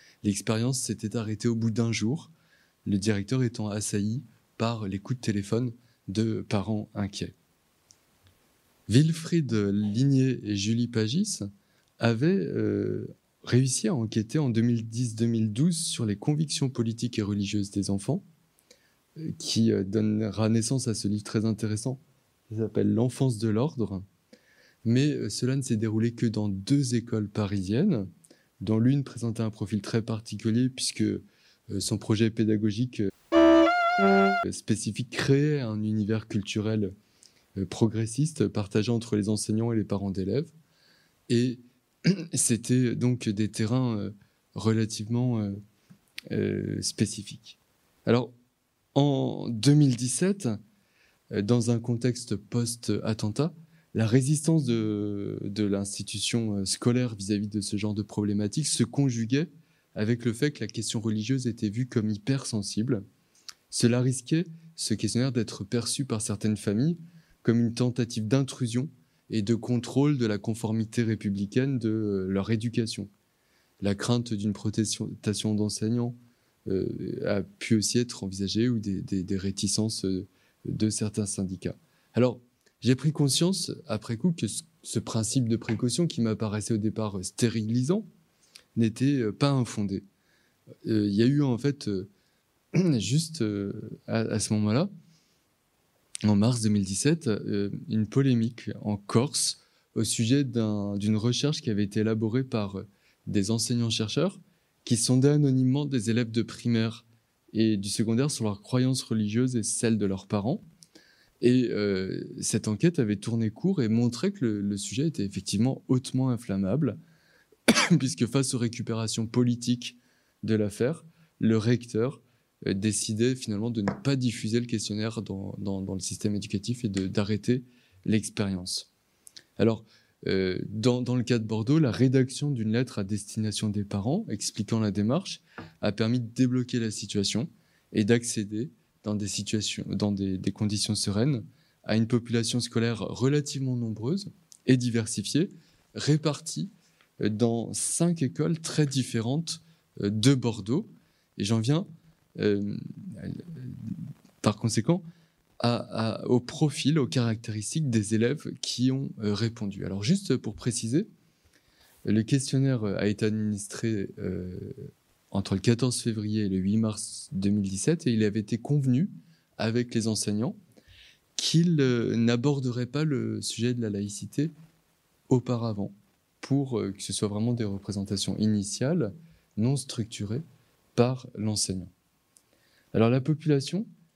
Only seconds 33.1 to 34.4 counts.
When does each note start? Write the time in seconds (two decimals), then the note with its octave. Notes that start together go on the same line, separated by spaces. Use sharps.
33.32 E4 D5
33.66 F5
33.99 G3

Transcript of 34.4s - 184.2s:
spécifique créait un univers culturel progressiste partagé entre les enseignants et les parents d'élèves. Et c'était donc des terrains euh, relativement euh, euh, spécifiques. Alors, en 2017, dans un contexte post-attentat, la résistance de, l'institution scolaire vis-à-vis de ce genre de problématiques se conjuguait avec le fait que la question religieuse était vue comme hypersensible. Cela risquait, ce questionnaire, d'être perçu par certaines familles comme une tentative d'intrusion et de contrôle de la conformité républicaine de euh, leur éducation. La crainte d'une protestation d'enseignants euh, a pu aussi être envisagée ou des, réticences euh, de certains syndicats. Alors, j'ai pris conscience après coup que ce, principe de précaution qui m'apparaissait au départ stérilisant n'était pas infondé. Il y a eu en fait, juste à, ce moment-là, en mars 2017 euh, une polémique en Corse au sujet d'une recherche qui avait été élaborée par euh, des enseignants-chercheurs qui sondaient anonymement des élèves de primaire et du secondaire sur leurs croyances religieuses et celles de leurs parents. Et euh, cette enquête avait tourné court et montrait que le sujet était effectivement hautement inflammable, puisque face aux récupérations politiques de l'affaire, le recteur euh, décidé finalement de ne pas diffuser le questionnaire dans, dans, le système éducatif et d'arrêter l'expérience. Alors, euh, dans, le cas de Bordeaux, la rédaction d'une lettre à destination des parents expliquant la démarche a permis de débloquer la situation et d'accéder dans des conditions sereines, à une population scolaire relativement nombreuse et diversifiée, répartie euh, dans cinq écoles très différentes de Bordeaux. Et j'en viens euh, par conséquent, au profil, aux caractéristiques des élèves qui ont répondu. Alors juste pour préciser, le questionnaire a été administré entre le 14 février et le 8 mars 2017 et il avait été convenu avec les enseignants qu'ils n'aborderaient pas le sujet de la laïcité auparavant pour que ce soit vraiment des représentations initiales, non structurées par l'enseignant. Alors la population